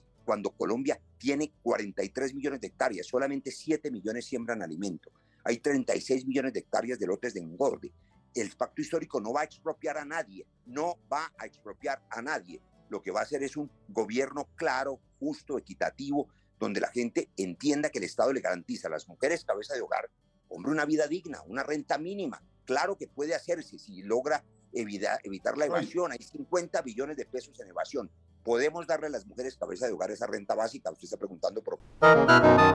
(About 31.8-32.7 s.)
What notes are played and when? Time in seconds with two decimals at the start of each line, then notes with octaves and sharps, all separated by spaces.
32.02 E3 A#4 D#5
32.14 C#3 A#3
32.28 B2 E4 F6 F#6
32.42 F#2 B2 D#4
32.58 F#2 D#3 A5 D#6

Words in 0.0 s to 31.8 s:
Cuando Colombia tiene 43 millones de hectáreas, solamente 7 millones siembran alimento hay 36 millones de hectáreas de lotes de engorde. El pacto histórico no va a expropiar a nadie, no va a expropiar a nadie. Lo que va a hacer es un gobierno claro, justo, equitativo, donde la gente entienda que el Estado le garantiza a las mujeres cabeza de hogar, hombre, una vida digna, una renta mínima. Claro que puede hacerse si logra evitar, evitar la evasión. Hay 50 billones de pesos en evasión. Podemos darle a las mujeres cabeza de hogar esa renta básica, usted está preguntando por